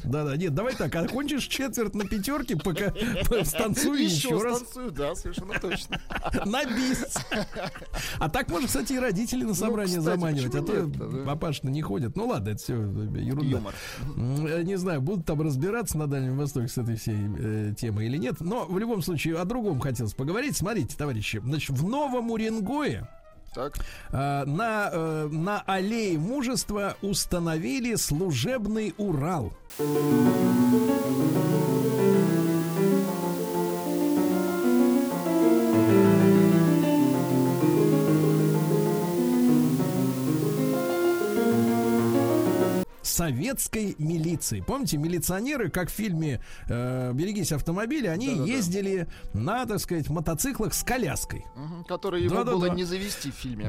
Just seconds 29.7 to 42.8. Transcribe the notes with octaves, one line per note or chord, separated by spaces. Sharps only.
D3
D3
B2
F#3
B2
B2
A3
C#4
C3
D#3
F#3
A3
C3
A3
G3
E3
E3
E3
E3
G3
C#4
F3
F3
A3
F3
F3
D4
D4
F#3
F4
F4
B3
C#4
C#4
F3
E4
A#3
E4
A2
G3
E3
G3
E3
E3
D4
D4
C3
F3
C3
F3
D#3
G#3
C#4
D#3
G#3
D#3
F3
G#3
F3
F3
B3
B3
D#3
C3
F#3
C3
C3
D#3
G#3
C4
F4
F4
F4
G#3
A#3
A#2
A#3
A#3
A#2
C#4
D#4
F#3
F#3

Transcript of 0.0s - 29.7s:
Да, да, нет, давай так, окончишь четверть на пятерке, пока станцуй еще раз. станцую, да, совершенно точно. На бис. А так можно, кстати, и родители на собрание Ну, кстати, заманивать, а то да? папаши не ходят. Ну ладно, это все ерунда. Юмор. Не знаю, будут там разбираться на Дальнем Востоке с этой всей э, темой или нет. Но в любом случае о другом хотелось поговорить. Смотрите, товарищи, значит, в Новом Уренгое Так, э, на, э, на аллее мужества установили служебный Урал.